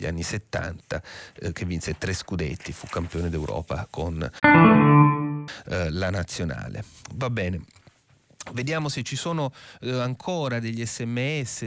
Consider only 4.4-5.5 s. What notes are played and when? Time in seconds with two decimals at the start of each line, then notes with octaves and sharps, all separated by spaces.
4.44 D4
4.54 E3
4.64 A3
4.75 D3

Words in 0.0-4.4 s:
anni 70, eh, che vinse tre scudetti, fu campione d'Europa con